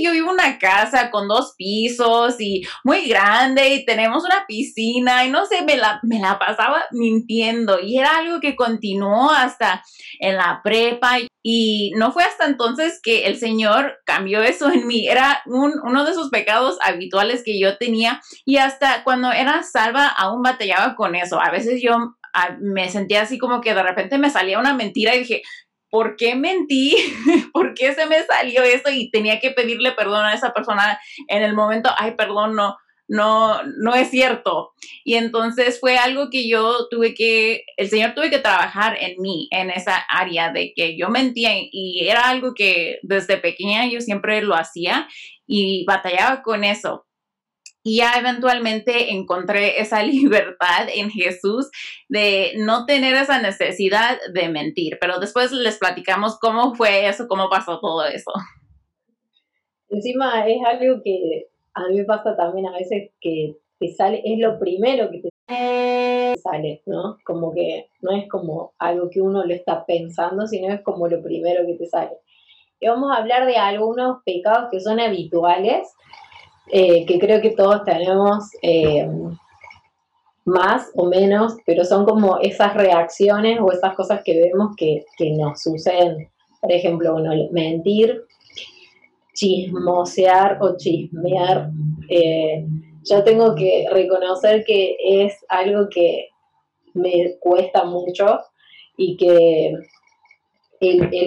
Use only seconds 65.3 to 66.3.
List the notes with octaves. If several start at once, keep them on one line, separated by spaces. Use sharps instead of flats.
B3